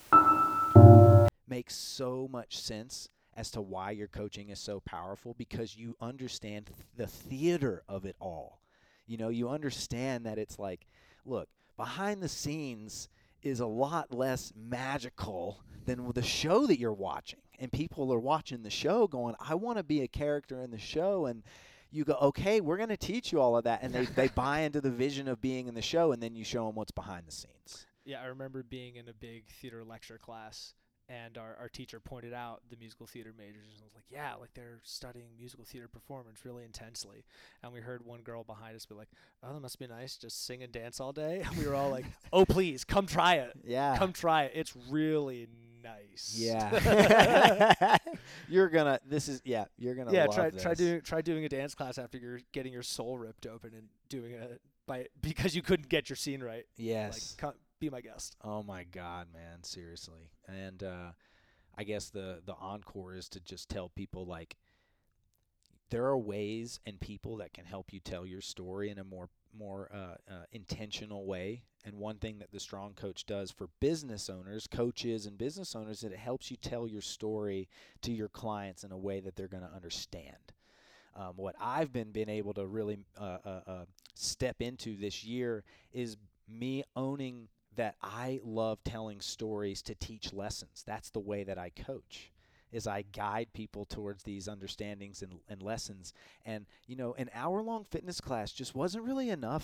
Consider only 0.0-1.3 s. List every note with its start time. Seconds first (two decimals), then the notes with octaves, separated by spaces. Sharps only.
0.13 E6
0.75 A#2